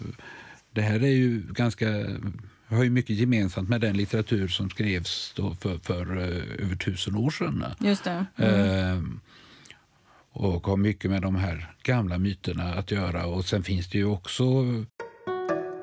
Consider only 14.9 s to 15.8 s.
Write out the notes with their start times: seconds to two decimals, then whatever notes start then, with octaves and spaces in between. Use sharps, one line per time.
15.00 A#4
15.27 F#4
15.49 E3 D5